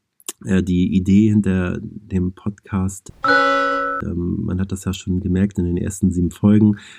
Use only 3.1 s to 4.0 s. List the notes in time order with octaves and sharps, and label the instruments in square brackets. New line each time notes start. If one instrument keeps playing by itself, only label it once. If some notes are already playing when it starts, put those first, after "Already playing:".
[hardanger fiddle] C#4 B4 [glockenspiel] E6 F#6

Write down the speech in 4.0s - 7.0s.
Ähm, man hat das ja schon gemerkt in den ersten sieben Folgen.